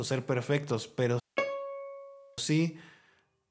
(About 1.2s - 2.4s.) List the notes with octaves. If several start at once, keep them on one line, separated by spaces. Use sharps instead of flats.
C#5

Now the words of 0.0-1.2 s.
ser perfectos, pero